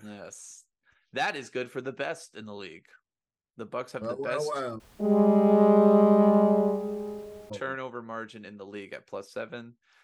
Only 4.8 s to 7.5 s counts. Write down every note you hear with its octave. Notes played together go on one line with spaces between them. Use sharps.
G3 G#3